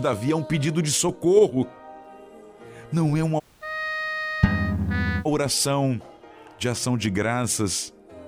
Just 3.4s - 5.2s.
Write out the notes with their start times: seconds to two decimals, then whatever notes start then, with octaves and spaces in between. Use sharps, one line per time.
3.64 D#5
4.43 E2 G2 G#3
4.90 B3